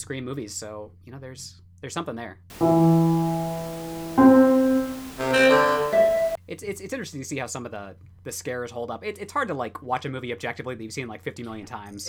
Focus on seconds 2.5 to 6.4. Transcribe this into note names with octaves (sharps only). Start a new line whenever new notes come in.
E3
C4
C3
C4
D3
E5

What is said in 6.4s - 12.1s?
It's it's, it's interesting to see how some of the the scares hold up. It, it's hard to like watch a movie objectively that you've seen like 50 million times.